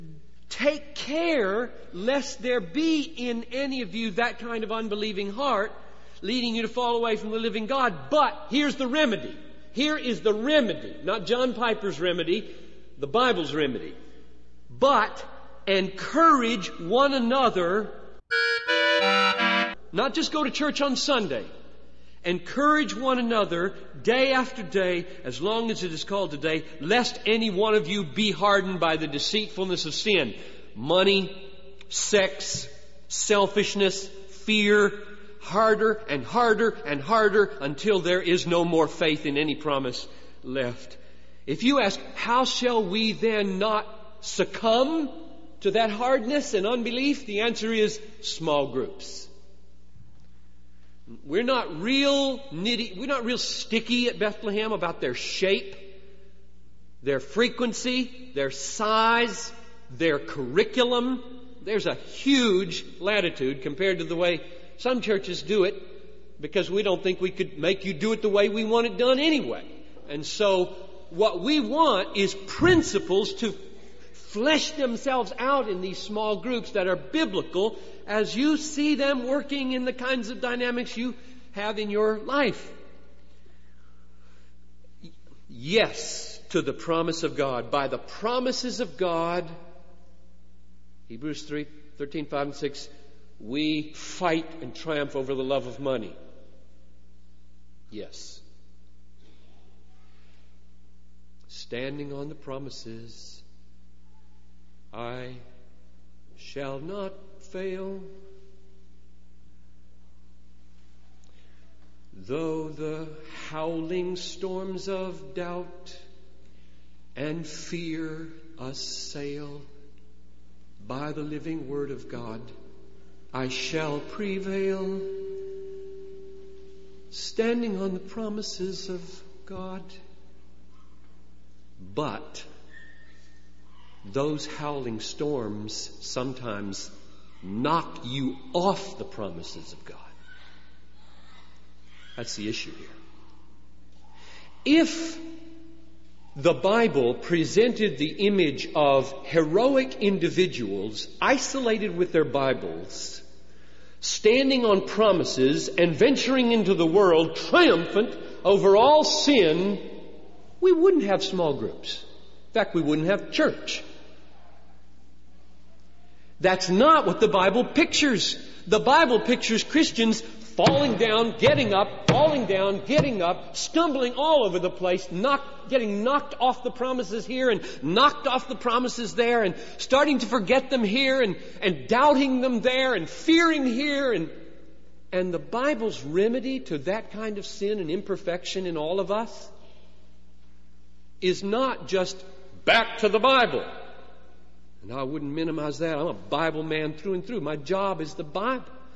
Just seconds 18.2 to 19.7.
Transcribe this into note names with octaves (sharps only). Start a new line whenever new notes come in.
A#4 F#6 G#6
E4 B4 D5
G3 B4 G5 A#5 E6
G3 A#3 E4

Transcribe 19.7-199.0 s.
not just go to church on Sunday, Encourage one another day after day, as long as it is called today, lest any one of you be hardened by the deceitfulness of sin. Money, sex, selfishness, fear, harder and harder and harder until there is no more faith in any promise left. If you ask, how shall we then not succumb to that hardness and unbelief? The answer is small groups. We're not real nitty, we're not real sticky at Bethlehem about their shape, their frequency, their size, their curriculum. There's a huge latitude compared to the way some churches do it because we don't think we could make you do it the way we want it done anyway. And so what we want is principles to flesh themselves out in these small groups that are biblical as you see them working in the kinds of dynamics you have in your life. Yes to the promise of God. By the promises of God, Hebrews 3, 13, 5 and 6, we fight and triumph over the love of money. Yes. Standing on the promises I shall not fail. Though the howling storms of doubt and fear assail, by the living word of God, I shall prevail. Standing on the promises of God. But those howling storms sometimes knock you off the promises of God. That's the issue here. If the Bible presented the image of heroic individuals isolated with their Bibles, standing on promises and venturing into the world triumphant over all sin, we wouldn't have small groups. In fact, we wouldn't have church. That's not what the Bible pictures. The Bible pictures Christians falling down, getting up, falling down, getting up, stumbling all over the place, knock, getting knocked off the promises here and knocked off the promises there and starting to forget them here and, and doubting them there and fearing here and, and the Bible's remedy to that kind of sin and imperfection in all of us is not just back to the Bible. And I wouldn't minimize that. I'm a Bible man through and through. My job is the Bible.